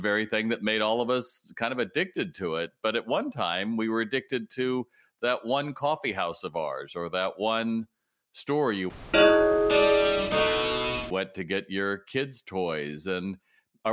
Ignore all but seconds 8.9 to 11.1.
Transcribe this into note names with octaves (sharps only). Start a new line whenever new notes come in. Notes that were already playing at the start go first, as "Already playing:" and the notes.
D#4 E4 F#4 G#4 C#5 D#5 G5
G3 D4
B2 D#4 F#4 A4